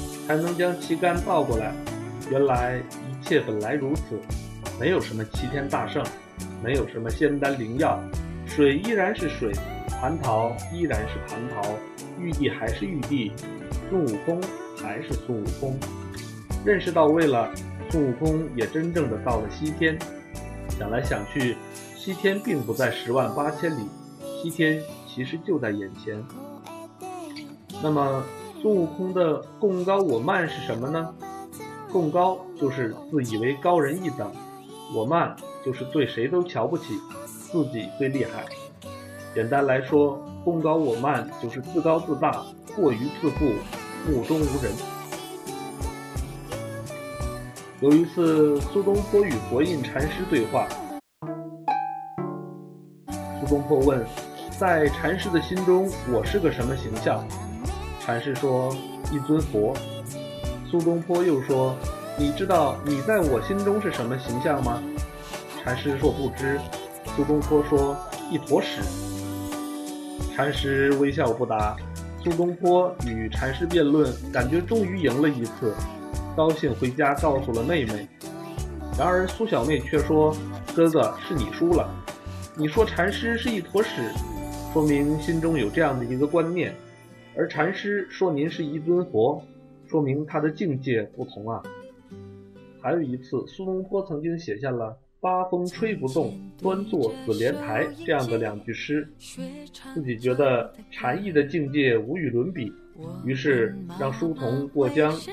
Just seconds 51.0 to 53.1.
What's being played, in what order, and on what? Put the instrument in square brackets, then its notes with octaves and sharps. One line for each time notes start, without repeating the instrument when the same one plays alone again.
[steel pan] D#3 E4
[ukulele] G5 G#5
[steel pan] D3 F#3 F4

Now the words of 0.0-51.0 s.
才能将旗杆倒过来。原来一切本来如此。没有什么齐天大圣，没有什么仙丹灵药，水依然是水，蟠桃依然是蟠桃，玉帝还是玉帝，孙悟空还是孙悟空。认识到位了，孙悟空也真正的到了西天。想来想去，西天并不在十万八千里，西天其实就在眼前。那么，孙悟空的共高我慢是什么呢？共高就是自以为高人一等。我慢就是对谁都瞧不起，自己最厉害。简单来说，功高我慢就是自高自大、过于自负、目中无人。有一次，苏东坡与佛印禅师对话，